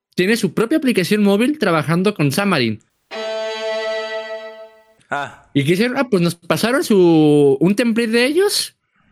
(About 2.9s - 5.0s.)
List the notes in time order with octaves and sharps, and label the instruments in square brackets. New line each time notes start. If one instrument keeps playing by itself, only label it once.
[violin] A3 E5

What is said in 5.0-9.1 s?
Ah. Y quisieron, ah, pues nos pasaron su un template de ellos.